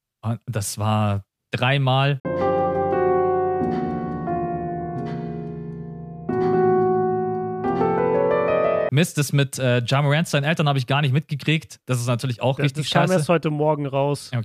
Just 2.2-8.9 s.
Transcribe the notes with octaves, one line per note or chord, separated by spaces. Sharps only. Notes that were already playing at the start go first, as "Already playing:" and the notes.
F#2 D3 F3 C5
G4
G4
G4
F#4
E1 D#2 D3 F3
F4
D#2 C#3 E3
A#1 A2 E3 F#4
G4
F#4
C2 C3 F3 A#3 G4
A4
B4
C#5
D5
D#5
E5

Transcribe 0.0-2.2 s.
Und das war dreimal.